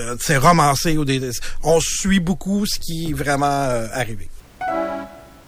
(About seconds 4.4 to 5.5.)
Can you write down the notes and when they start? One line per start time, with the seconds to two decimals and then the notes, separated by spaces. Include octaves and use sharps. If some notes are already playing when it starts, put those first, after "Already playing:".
4.61 F#5
4.68 G3 C#4 E4 E5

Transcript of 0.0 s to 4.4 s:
c'est romancé ou des. On suit beaucoup ce qui est vraiment euh, arrivé.